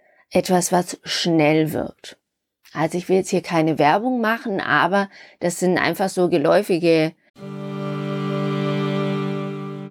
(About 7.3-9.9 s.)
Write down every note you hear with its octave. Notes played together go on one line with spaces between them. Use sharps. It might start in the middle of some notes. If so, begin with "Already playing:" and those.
D3 G3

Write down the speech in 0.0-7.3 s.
etwas, was schnell wirkt. Also ich will jetzt hier keine Werbung machen, aber das sind einfach so geläufige